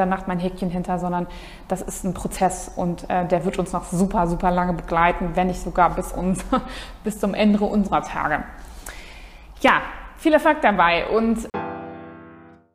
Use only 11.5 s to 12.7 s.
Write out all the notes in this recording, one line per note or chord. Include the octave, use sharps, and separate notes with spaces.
E2 G2 G4 G#5 A5 C6